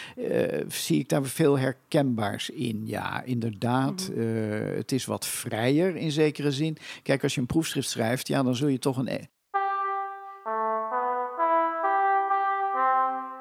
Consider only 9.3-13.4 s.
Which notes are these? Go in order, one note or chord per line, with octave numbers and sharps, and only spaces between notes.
G4
A3
B3
E4
G4
G4
C4